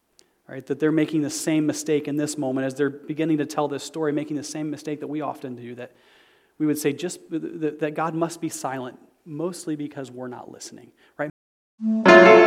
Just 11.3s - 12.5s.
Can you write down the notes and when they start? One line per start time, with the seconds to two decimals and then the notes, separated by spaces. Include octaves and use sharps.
11.80 A3
12.06 F#3 F4 E5
12.25 A4